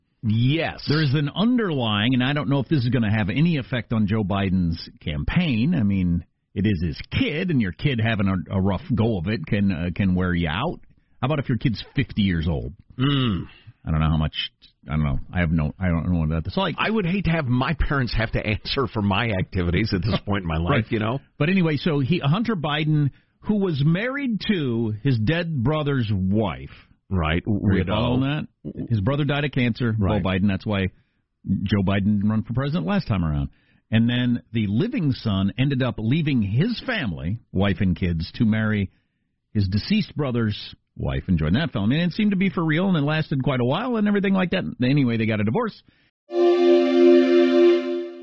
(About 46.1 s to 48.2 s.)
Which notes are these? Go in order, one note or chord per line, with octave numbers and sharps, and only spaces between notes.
C4 F4 D5